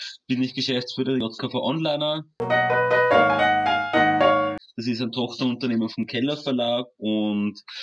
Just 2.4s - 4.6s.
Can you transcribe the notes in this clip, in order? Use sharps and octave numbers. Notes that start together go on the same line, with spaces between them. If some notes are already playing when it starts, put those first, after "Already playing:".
Already playing: B2 F#3 A#3
D#5 F#5
B4 D#5
B4 D#5
G#2 D#3 A#3 C#5 F5
G#5
D#5 F#5
F5 G#5
G#2 D#3 A#3 D#5 F#5
C#5 F5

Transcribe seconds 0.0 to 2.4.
bin ich Geschäftsführer der JKV Onliner.